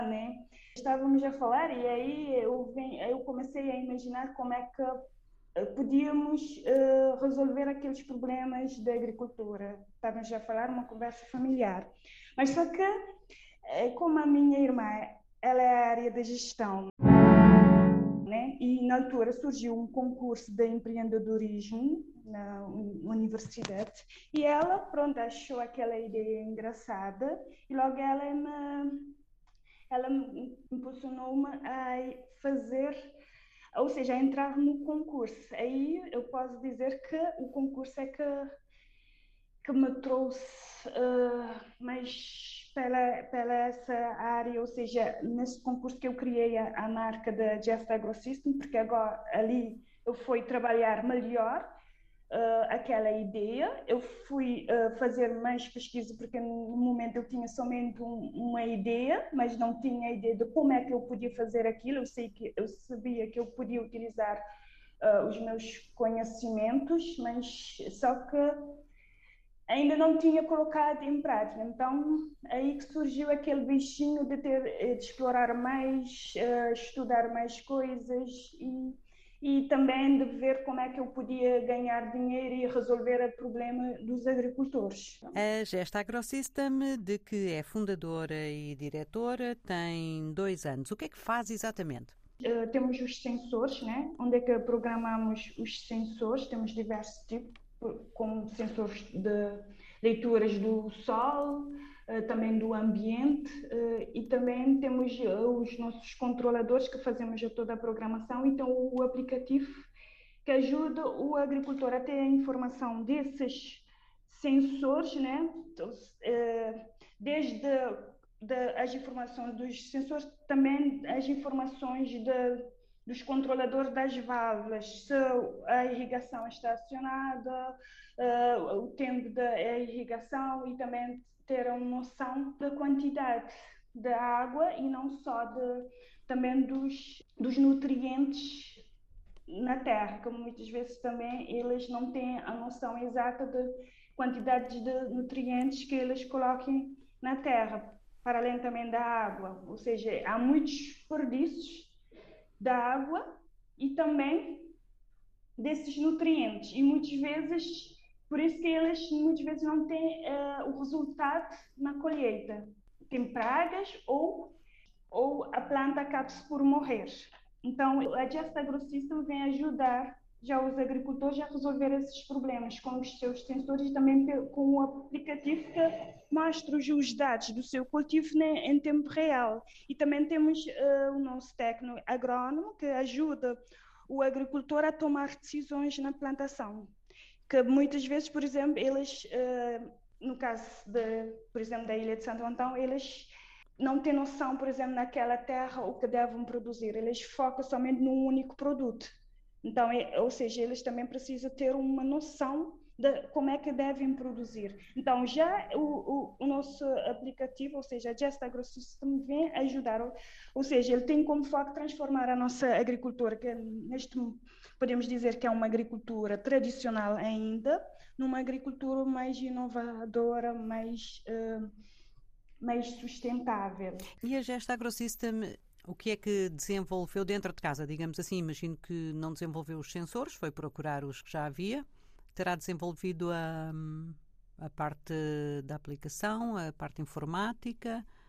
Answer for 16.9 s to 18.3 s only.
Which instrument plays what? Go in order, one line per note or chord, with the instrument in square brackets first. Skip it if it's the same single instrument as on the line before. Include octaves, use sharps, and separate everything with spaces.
[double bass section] C#2 C#3 E3 F#3 A3 C#4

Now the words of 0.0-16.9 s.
né? Estávamos a falar e aí eu, vem, eu comecei a imaginar como é que eh, podíamos uh, resolver aqueles problemas da agricultura. Estávamos a falar uma conversa familiar. Mas só que, eh, como a minha irmã área da gestão,